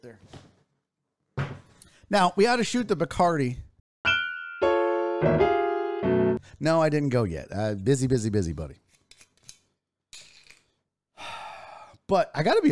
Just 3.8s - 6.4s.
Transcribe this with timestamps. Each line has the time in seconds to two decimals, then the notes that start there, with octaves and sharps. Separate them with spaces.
4.05 F6 F#6 D7 E7 G7
4.62 F4 A4 C#5
5.22 G#1 E2 A#3 C#5 E5
5.38 F4 G4 G#4 F5
6.03 F#2 B2 A3